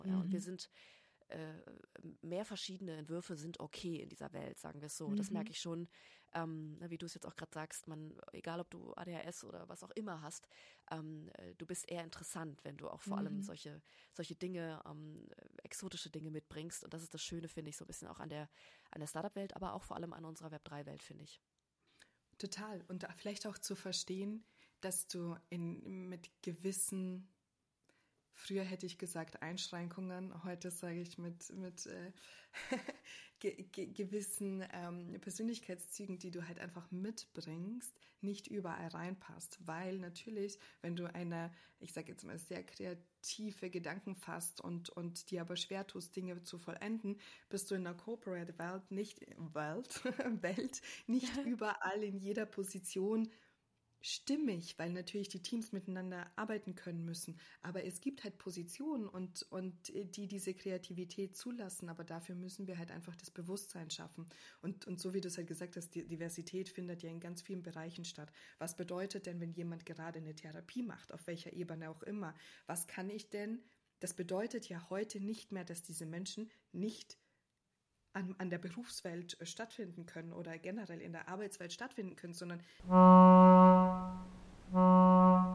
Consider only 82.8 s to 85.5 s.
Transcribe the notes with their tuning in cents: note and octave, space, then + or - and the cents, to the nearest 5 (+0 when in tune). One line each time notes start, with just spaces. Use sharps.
F#3 -10
F#3 -10